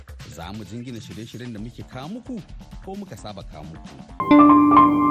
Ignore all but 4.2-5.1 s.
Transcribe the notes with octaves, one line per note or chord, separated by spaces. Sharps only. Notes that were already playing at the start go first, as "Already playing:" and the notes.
Already playing: C6
D4
D6
C6
D6
C6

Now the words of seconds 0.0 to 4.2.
Za mu jingina shirye-shiryen da muke kawo muku ko muka saba kawo muku